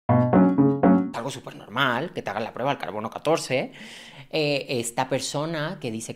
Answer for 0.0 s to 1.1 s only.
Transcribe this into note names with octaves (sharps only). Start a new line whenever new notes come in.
B2
F#3 C#4
C#3
F#3 C#4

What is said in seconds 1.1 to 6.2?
algo súper normal que te hagan la prueba del carbono 14, eh, esta persona que dice